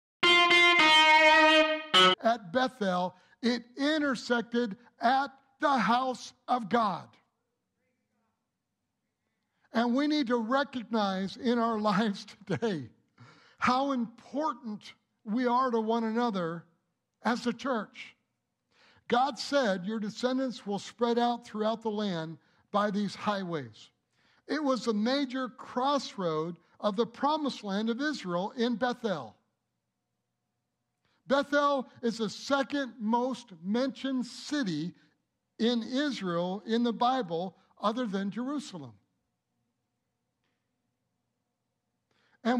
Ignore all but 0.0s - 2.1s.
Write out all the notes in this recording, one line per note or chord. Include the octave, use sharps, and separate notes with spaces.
F4
F4
D#4
F#3